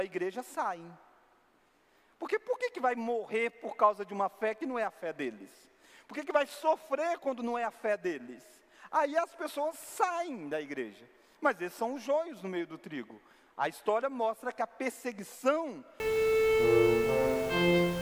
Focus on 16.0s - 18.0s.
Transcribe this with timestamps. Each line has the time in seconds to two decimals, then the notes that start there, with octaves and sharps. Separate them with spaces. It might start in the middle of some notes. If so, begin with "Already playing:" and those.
Already playing: A4
16.59 A#2
17.04 C3
17.49 F3 C5